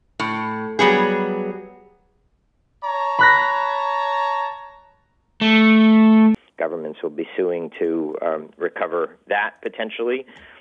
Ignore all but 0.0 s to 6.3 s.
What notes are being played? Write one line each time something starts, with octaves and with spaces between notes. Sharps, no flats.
A2
F#3 G3 B3 G#4
C#5 A5 A#5
B5 F#6 A#6
A3